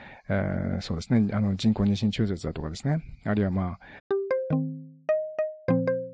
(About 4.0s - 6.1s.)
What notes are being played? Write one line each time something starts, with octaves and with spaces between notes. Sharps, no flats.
G4
C5
D#3 C4
D#5
D#5
A#2 F3 C4 C5
C5